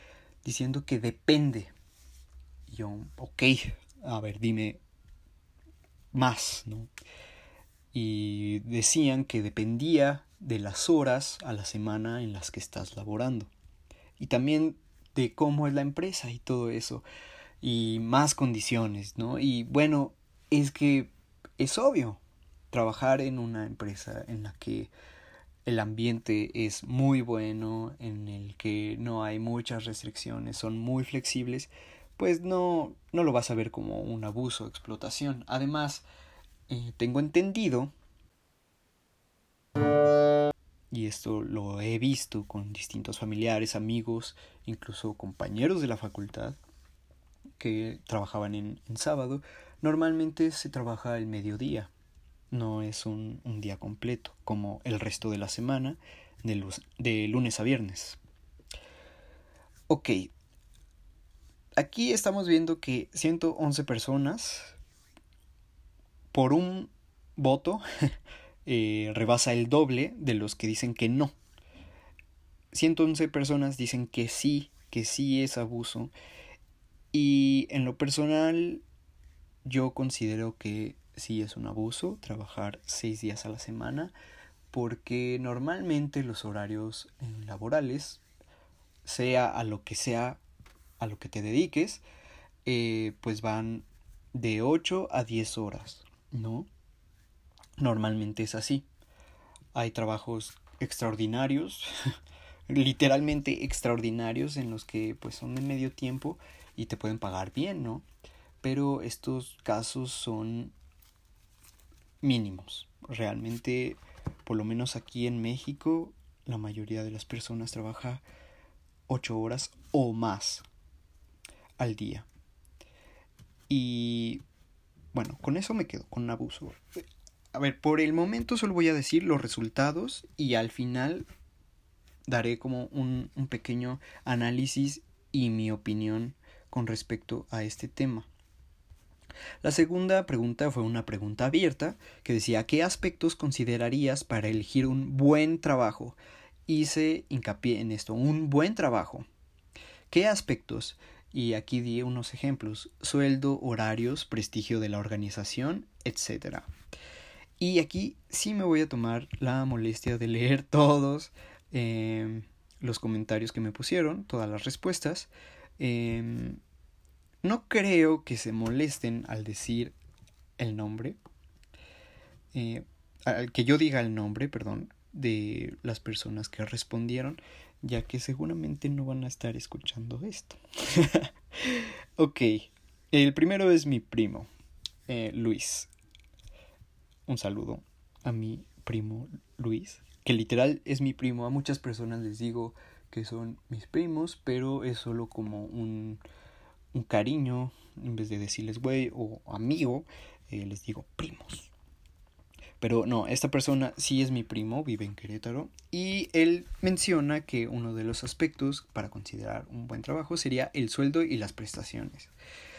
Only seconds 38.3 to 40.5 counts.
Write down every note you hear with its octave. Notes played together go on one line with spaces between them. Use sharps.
D3 D5